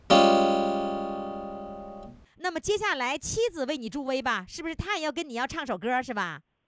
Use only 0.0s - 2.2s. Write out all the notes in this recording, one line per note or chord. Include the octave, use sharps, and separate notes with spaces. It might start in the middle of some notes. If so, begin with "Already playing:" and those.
G3 G#3 C#4 F4